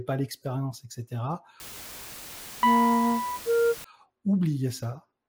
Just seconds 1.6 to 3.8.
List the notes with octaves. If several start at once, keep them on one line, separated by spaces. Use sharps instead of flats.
A#3 B5
A#4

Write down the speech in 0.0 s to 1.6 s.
pas l'expérience, etc.